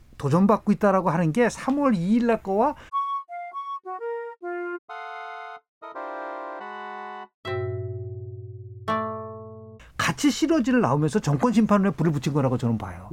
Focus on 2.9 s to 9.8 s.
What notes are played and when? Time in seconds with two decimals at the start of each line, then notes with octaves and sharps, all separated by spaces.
2.91 C#6
3.28 F5
3.53 C#6
3.84 F#4
3.99 A#4
4.42 F4
4.89 A4 F5 F#5 C6 D#6
5.82 E4 A4 A#4 D#5 D#6
5.95 D4 E4 F4 G4 A#4 C5
6.60 G#3 F#4 F#5 A5 B5
7.45 G2 A#2 C4 F#4 E5
8.88 A3 D5